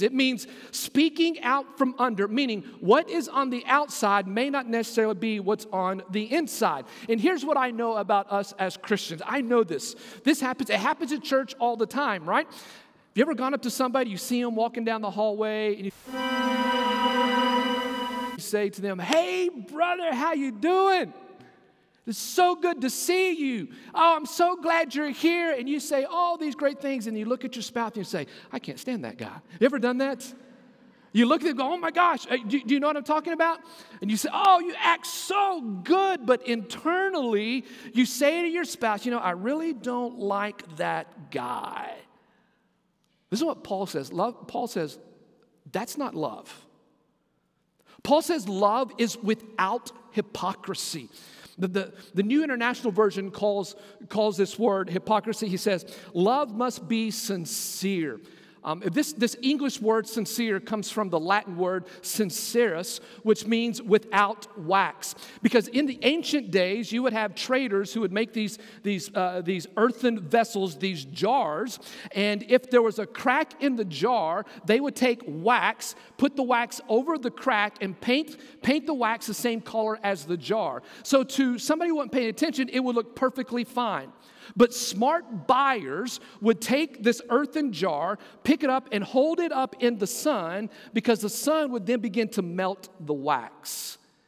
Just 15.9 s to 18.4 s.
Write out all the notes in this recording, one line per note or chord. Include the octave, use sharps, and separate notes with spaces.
A3 B3 C4 B5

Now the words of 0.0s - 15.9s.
It means speaking out from under, meaning what is on the outside may not necessarily be what's on the inside. And here's what I know about us as Christians I know this. This happens, it happens at church all the time, right? You ever gone up to somebody, you see them walking down the hallway, and you